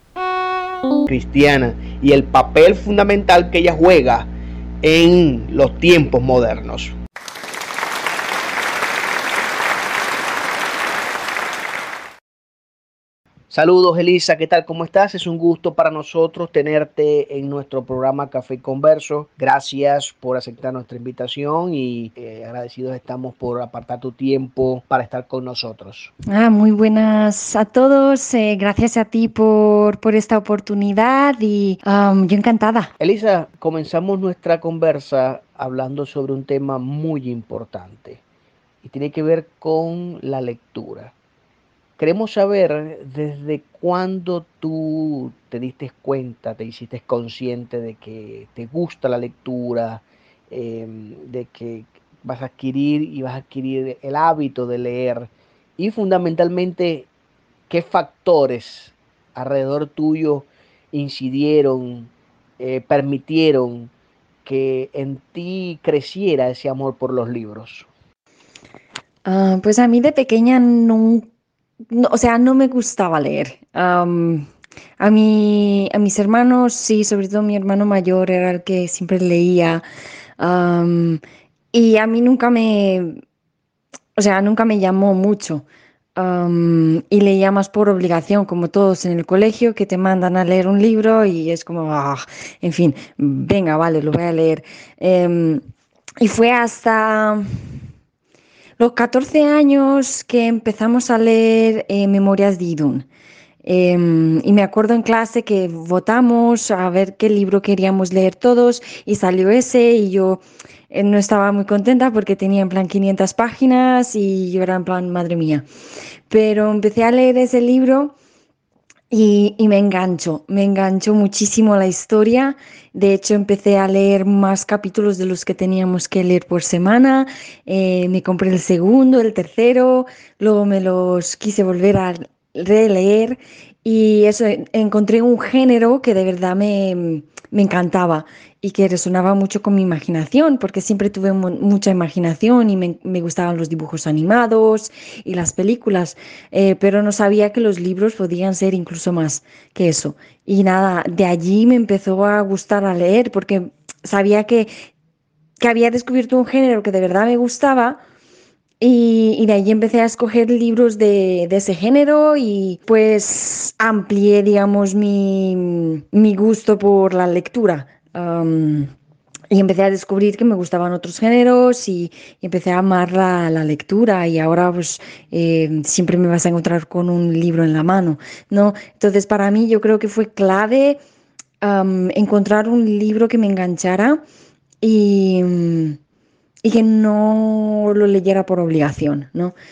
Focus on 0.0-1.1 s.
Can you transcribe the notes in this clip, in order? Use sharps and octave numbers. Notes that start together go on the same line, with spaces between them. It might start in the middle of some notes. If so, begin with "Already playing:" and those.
F#4
C4
D4